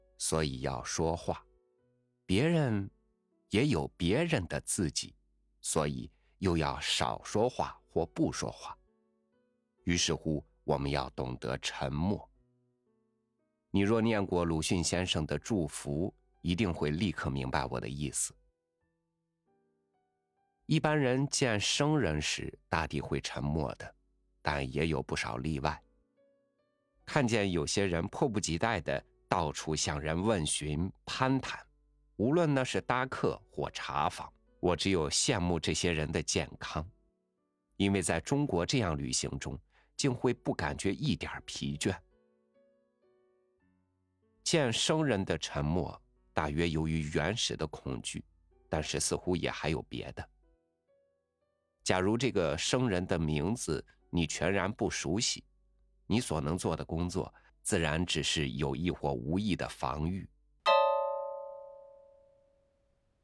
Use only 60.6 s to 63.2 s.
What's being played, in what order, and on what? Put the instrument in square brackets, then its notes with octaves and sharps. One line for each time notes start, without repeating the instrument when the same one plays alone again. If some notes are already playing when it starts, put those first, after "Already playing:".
[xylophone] C#5 D5 E5 A5 C6 D#6